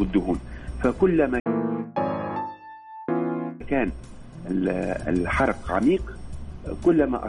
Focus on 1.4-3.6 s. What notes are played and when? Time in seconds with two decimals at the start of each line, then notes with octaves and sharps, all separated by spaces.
1.46 A#2 E3 A3 A#3
1.96 G#1 F2 C#5 D5 G#5
2.36 A5
3.08 E3 B3 C#4 F4